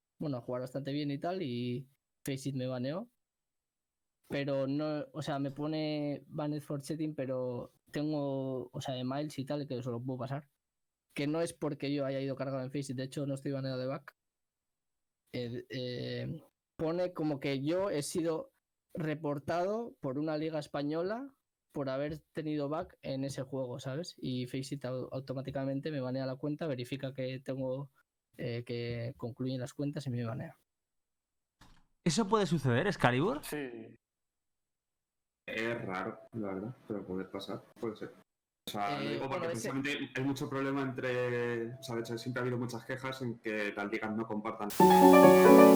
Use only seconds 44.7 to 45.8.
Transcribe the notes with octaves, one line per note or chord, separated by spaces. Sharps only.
F#3 A5
G#5
C#4 F#4 A5
D5
F#3 C#5
A3 C#4 B4
D5